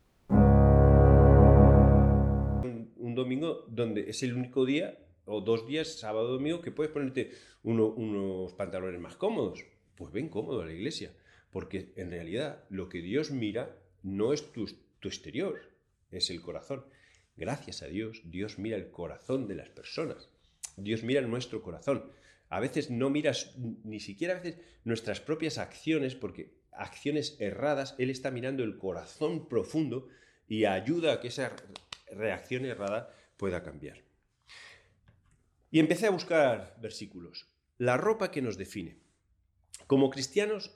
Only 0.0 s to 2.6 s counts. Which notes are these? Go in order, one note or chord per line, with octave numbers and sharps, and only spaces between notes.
C#2 G#2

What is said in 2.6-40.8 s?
un, domingo donde es el único día o dos días, sábado domingo, que puedes ponerte unos pantalones más cómodos. Pues ven cómodo a la iglesia, porque en realidad lo que Dios mira no es tu, tu exterior, es el corazón. Gracias a Dios, Dios mira el corazón de las personas. Dios mira nuestro corazón. A veces no miras ni siquiera a veces nuestras propias acciones, porque acciones erradas, Él está mirando el corazón profundo y ayuda a que esa reacción errada pueda cambiar. Y empecé a buscar versículos. La ropa que nos define. Como cristianos